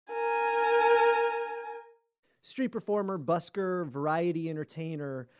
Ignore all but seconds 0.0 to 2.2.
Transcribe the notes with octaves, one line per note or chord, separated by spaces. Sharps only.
A#4 G#5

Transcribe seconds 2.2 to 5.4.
street performer, busker, variety entertainer.